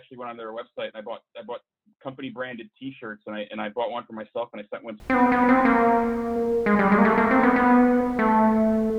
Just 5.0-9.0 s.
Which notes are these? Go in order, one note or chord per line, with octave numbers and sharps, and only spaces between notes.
C4
B3
B3
C4
A#3
G#3
G3
G#3
A#3
A3
A#3
C4
B3
B3
A3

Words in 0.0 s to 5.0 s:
actually went on their website and I bought I bought company branded T-shirts and I and I bought one for myself and I sent one